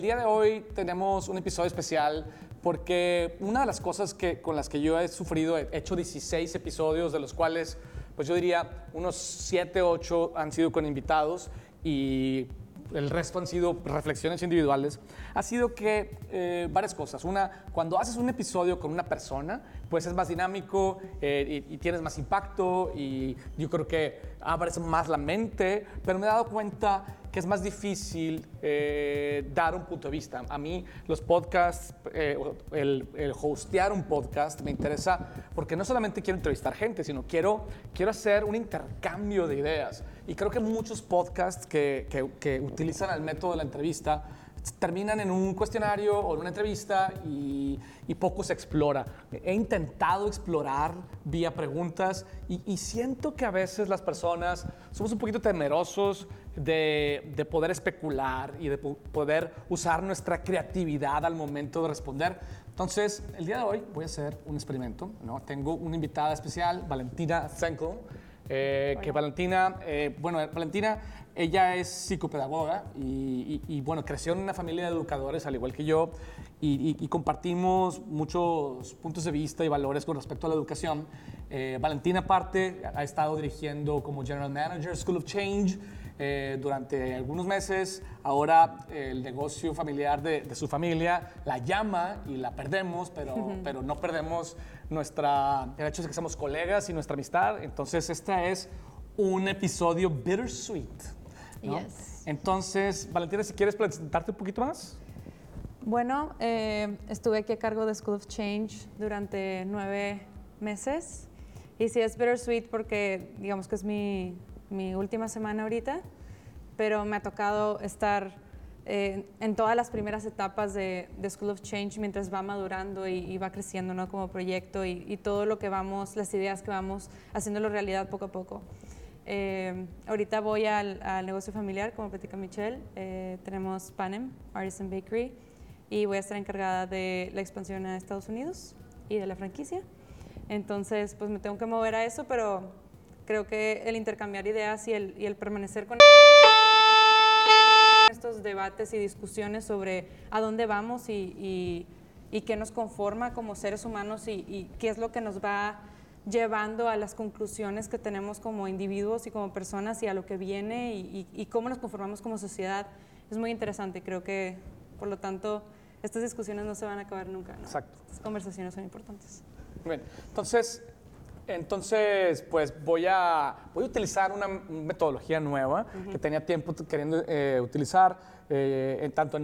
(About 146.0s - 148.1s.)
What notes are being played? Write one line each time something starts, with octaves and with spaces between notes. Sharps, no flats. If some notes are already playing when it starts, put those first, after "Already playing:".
Already playing: D5
A4
A4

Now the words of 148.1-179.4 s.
estos debates y discusiones sobre a dónde vamos y, qué nos conforma como seres humanos y, qué es lo que nos va llevando a las conclusiones que tenemos como individuos y como personas y a lo que viene y, cómo nos conformamos como sociedad es muy interesante. Creo que, por lo tanto, estas discusiones no se van a acabar nunca. Exacto. Estas conversaciones son importantes. Bien, entonces entonces, pues voy a, voy a utilizar una metodología nueva que tenía tiempo queriendo eh, utilizar, eh, en, tanto en